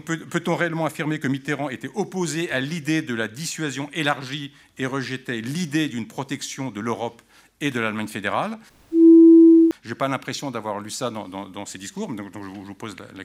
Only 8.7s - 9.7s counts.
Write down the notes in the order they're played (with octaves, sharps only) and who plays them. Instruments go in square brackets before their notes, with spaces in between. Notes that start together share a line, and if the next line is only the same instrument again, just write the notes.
[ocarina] E4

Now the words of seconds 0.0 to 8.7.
Peut-on réellement affirmer que Mitterrand était opposé à l'idée de la dissuasion élargie et rejetait l'idée d'une protection de l'Europe et de l'Allemagne fédérale.